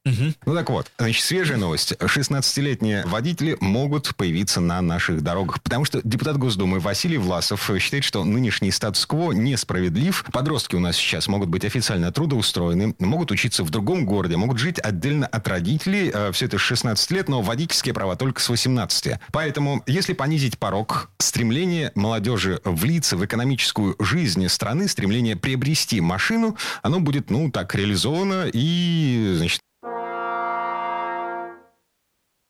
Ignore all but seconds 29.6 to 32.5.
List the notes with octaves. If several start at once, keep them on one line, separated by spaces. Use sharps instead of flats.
F2 A#3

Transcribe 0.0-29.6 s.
Мгм. Ну так вот, значит, свежая новость. 16-летние водители могут появиться на наших дорогах, потому что депутат Госдумы Василий Власов считает, что нынешний статус-кво несправедлив. Подростки у нас сейчас могут быть официально трудоустроены, могут учиться в другом городе, могут жить отдельно от родителей. Э, Все это с 16 лет, но водительские права только с 18. Поэтому, если понизить порог, стремление молодежи влиться в экономическую жизнь страны, стремление приобрести машину, оно будет, ну, так, реализовано, и, значит,